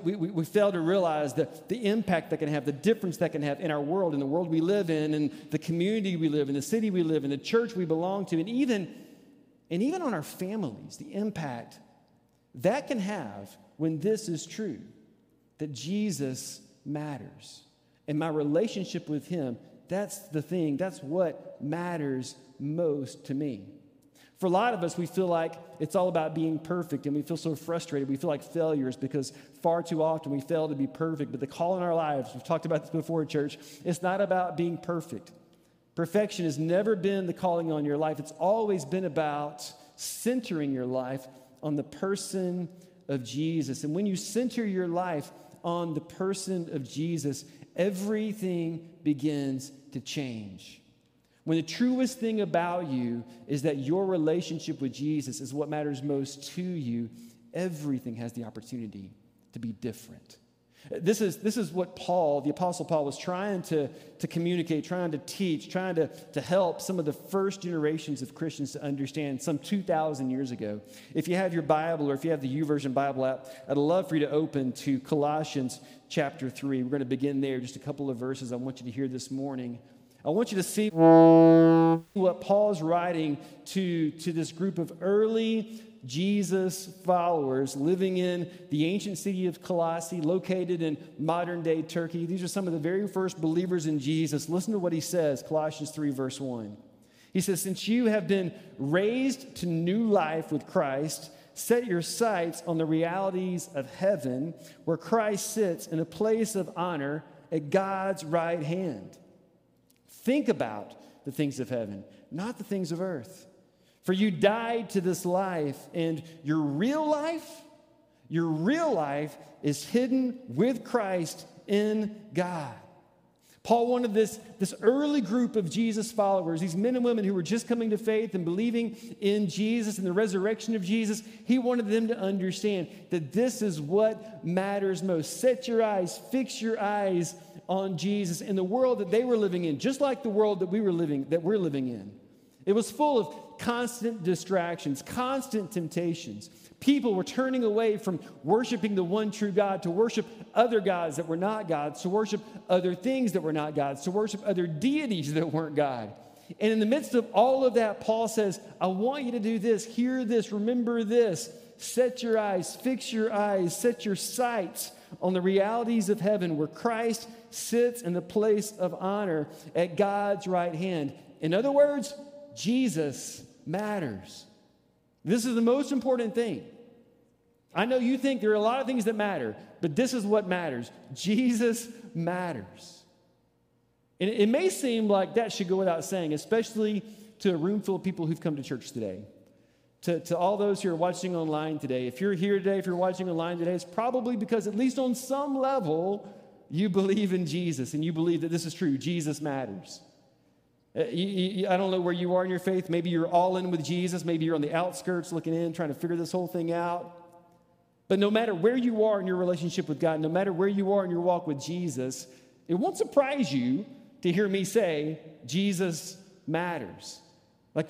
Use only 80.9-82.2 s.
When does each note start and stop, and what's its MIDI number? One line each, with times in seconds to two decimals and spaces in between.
80.93 81.93 52